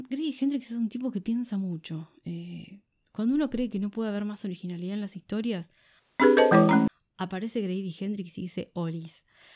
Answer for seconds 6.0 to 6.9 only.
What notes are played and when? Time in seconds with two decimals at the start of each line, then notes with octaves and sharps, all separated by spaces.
6.20 C4 D4 G4 G#4 B4
6.37 A4 B4 C5 D#5 A5
6.51 E3 G#3 E4 C#5 D6
6.69 A3 C#4 A#5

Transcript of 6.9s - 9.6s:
aparece Grady Hendrix y dice Olis.